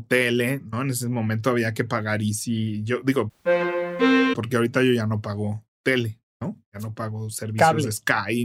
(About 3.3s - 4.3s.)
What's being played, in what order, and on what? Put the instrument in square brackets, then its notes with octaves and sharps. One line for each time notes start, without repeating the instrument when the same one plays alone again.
[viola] F3 [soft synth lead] C5
[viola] C4 [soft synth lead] A#4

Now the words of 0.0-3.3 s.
tele, ¿no? En ese momento había que pagar y si yo digo,